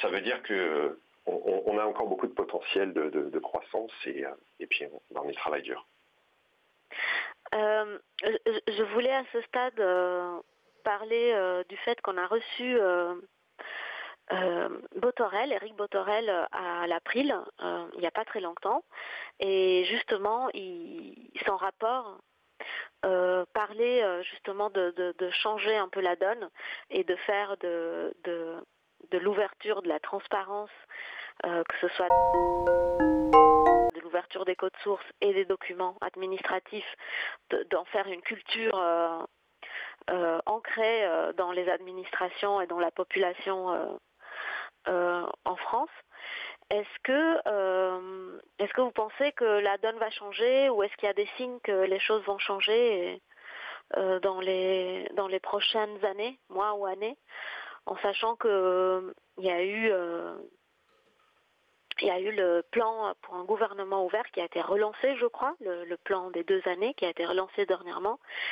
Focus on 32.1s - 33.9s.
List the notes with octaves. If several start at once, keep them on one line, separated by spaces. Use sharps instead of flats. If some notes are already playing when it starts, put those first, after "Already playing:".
Already playing: C5 F5 A#5
F4
C5
D#4
A#4 G5 C6
F4 F5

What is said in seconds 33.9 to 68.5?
de l'ouverture des codes sources et des documents administratifs, d'en faire une culture euh, ancrée dans les administrations et dans la population en France. Est-ce que, est-ce que vous pensez que la donne va changer ou est-ce qu'il y a des signes que les choses vont changer euh, dans les dans les prochaines années, mois ou années, en sachant que euh, il y a eu euh, y a eu le plan pour un gouvernement ouvert qui a été relancé, je crois, le, plan des deux années qui a été relancé dernièrement.